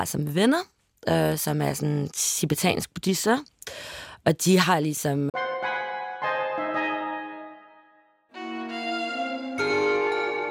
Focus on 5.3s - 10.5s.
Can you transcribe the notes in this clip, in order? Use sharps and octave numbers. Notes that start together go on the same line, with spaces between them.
C5 F#5 C6
F#5 G#5 B5
C5 D#5 G#5 A5 C6
D#4 E5
D#5 G#5 A#5
A#3 E4 F#4
F5
C4 C#4
D#3 F4 F#4 G#4 D5 A5 F6 C#7
G#5